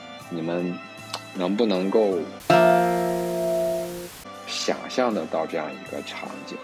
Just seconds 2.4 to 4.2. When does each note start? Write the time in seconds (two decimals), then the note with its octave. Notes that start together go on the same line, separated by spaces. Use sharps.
2.50 F3 A#3 E5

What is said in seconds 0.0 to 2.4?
你们能不能够